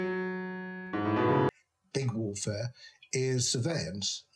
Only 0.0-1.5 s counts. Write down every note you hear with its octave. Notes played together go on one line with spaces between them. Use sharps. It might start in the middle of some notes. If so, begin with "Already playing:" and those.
Already playing: F#3
G#2
A2
B2
C#3